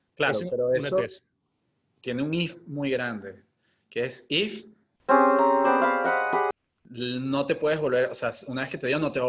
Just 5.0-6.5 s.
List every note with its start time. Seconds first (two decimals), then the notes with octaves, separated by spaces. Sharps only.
5.09 C4 C#4 G4 G#4
5.39 A#5
5.64 B3 C4 C5 D5
5.80 C5 F5 B5
6.04 D#5 F#5 B5 D#6
6.33 G4 G#4 F#5 B5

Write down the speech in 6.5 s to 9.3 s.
no te puedes volver, o sea, una vez que te dio no te va a